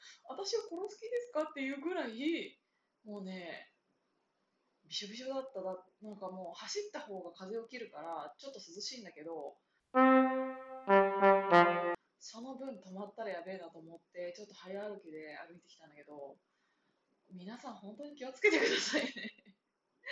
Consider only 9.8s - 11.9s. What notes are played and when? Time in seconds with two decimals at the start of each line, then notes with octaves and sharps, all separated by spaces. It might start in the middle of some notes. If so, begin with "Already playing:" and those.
9.96 C4
10.89 G3
11.22 G3
11.52 F3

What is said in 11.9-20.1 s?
その分止まったらやべえなと思って、ちょっと早歩きで歩いてきたんだけど、皆さん本当に気をつけてくださいね。